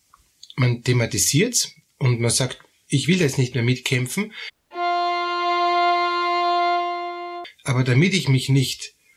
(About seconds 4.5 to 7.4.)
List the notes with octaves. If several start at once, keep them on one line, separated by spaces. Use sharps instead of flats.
F4 F5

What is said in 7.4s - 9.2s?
aber damit ich mich nicht